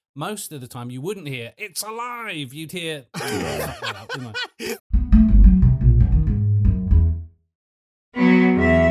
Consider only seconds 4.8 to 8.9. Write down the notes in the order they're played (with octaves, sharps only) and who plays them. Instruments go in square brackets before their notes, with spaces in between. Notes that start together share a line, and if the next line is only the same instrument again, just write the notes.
[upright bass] B3
A3
G1
F#3
C3
A#1
F#2
D#3
G#2
F#2
E2
[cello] F#3 B3
E2 E5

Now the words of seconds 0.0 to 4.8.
Most of the time you wouldn't hear "It's alive." You'd hear. "Fuck that up," wouldn't I?